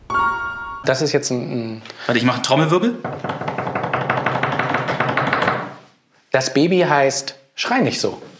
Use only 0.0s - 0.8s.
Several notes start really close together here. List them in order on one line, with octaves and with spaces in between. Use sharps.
C#6 F6 A#5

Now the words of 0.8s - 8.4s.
Das ist jetzt ein, ein Warte, ich mache einen Trommelwirbel. Das Baby heißt Schrei nicht so.